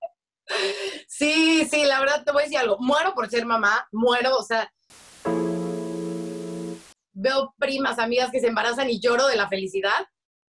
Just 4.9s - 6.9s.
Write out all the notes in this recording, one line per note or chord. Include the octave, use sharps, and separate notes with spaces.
F3 A#3 E4 G#4 A4 C#5